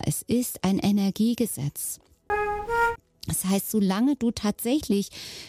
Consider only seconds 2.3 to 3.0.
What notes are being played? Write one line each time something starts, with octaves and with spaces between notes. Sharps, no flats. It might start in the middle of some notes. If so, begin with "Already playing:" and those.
Already playing: G#4
A#4